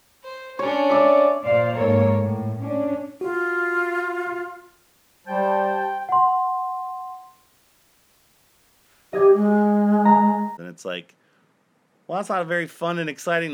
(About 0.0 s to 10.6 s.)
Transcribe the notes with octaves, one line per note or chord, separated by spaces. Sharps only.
C5
C#4 D4 C#5
C#5 D5 E5
A#2 C5 D5 F5
G#2 A#3 A4 A#4 C#5
A2
C#4 D4
F4 F#4
G3 G4 C5 G5 A5
F#5 C6
G4 D#5 G#6
G#3
A#5